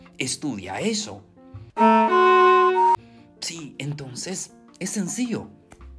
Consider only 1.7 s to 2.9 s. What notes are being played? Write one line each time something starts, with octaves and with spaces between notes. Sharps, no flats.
A3 A#5
F#4 C6
A#5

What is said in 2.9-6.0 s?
Sí, entonces es sencillo.